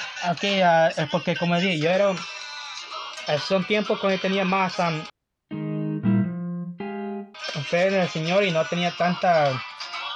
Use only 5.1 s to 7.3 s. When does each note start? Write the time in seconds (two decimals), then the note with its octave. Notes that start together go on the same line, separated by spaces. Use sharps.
5.51 D#3 G#3 D#4
6.03 A#2 G3 E4
6.24 F3
6.80 G#3 G4 F5 G5 G#5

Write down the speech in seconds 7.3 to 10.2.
fe en el Señor y no tenía tanta